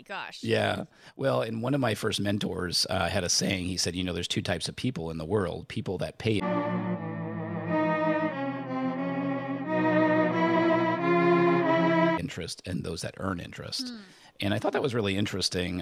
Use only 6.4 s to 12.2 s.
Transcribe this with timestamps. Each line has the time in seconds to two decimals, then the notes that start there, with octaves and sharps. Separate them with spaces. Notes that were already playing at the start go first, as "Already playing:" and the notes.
Already playing: A#2 F#3 D4
7.01 A2 E3
7.69 D#4
8.34 C3 F3 C#4
8.68 C4
9.00 C#4
9.67 B2 F#3 D#4
10.34 E4
11.00 C#3 F3 F4
11.66 E4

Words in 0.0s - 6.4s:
Gosh. Yeah. Well, and one of my first mentors uh, had a saying. He said, you know, there's two types of people in the world people that pay